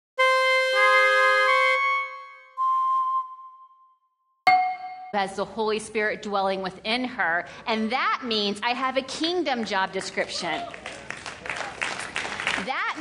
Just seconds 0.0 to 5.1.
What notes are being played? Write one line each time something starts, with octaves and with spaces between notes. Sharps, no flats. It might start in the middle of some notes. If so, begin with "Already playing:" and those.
C5 C6
G#4
C#6
C6
F#5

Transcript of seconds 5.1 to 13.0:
has the Holy Spirit dwelling within her. And that means I have a kingdom job description. That